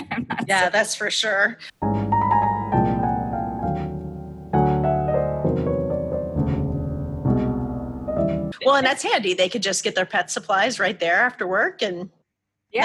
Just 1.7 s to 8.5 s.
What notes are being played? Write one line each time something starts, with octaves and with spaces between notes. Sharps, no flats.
A1 G#2 E3 G3 G#5 A#5
A#5
B5
G#5 A#5
G#5 A#5
C2 A#2 F3 G#3 G5 A5
G5
F#5 G#5
F5 G5
G#5
D#2 D3 F#3 F5 G5
D2 D3 F#3 F#5 G#5
E5 F#5
D#5
C5 D5
E2 C3 D#3 F#3 A#4 C5
B4 C#5
C5 D5
C5 D5
E1 D2 C#3
C2 B2 G#3
D#5
D#2 C#3 E3 G3 D5 E5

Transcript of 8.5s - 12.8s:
Well, and that's handy. They could just get their pet supplies right there after work and yeah.